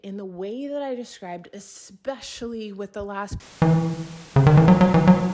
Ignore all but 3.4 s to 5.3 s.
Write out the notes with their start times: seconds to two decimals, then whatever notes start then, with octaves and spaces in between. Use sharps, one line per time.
3.62 E3
4.36 C#3
4.46 D#3
4.57 E3
4.68 F#3
4.81 F#3
4.94 E3
5.07 F#3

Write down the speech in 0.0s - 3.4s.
in the way that I described, especially with the last